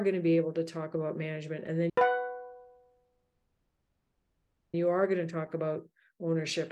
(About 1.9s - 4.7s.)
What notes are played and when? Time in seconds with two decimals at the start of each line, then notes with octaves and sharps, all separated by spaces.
1.97 B4 F#5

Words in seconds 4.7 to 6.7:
you are going to talk about ownership